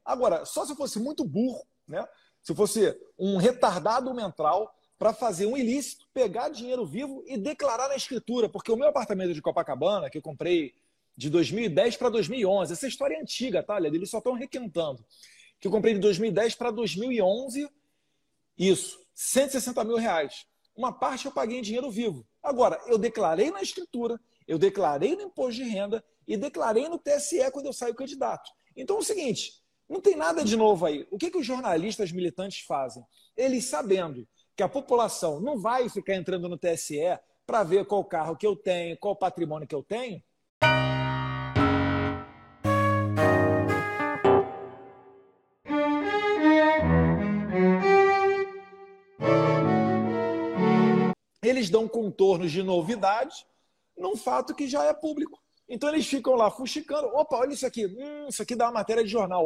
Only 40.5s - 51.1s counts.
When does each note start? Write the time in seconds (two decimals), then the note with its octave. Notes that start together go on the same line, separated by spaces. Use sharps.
40.62 C2 D#5 A#5 F#6 D7 F#7
41.56 F#1 C#2 C#3 E6
42.65 G#2 C#5
43.17 F#2 D#3 D#5
43.67 G#4
44.00 D4
44.25 F#2 B2 G4
45.69 D4
46.05 G#4
46.41 D#4
46.83 E2
47.19 G#3
47.51 F#3
47.84 G4
49.22 B2 D#3 E4 A4 C#5 D5
49.61 A2 C#4 F#4
50.03 E4 A#4
50.56 D3 F#3 A3 F#4 A4 A#4